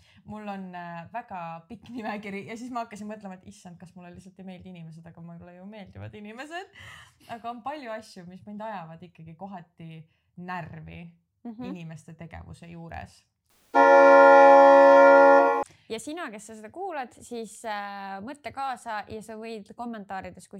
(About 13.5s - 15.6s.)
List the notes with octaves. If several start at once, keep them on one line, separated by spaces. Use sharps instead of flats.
C#4 F4 A#4